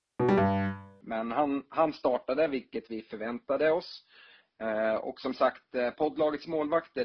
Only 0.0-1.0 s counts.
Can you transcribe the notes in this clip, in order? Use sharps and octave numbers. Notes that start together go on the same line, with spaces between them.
B2
G3
G2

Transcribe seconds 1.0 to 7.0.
Men han, han startade, vilket vi förväntade oss. Eh, och som sagt, eh, poddlagets målvakter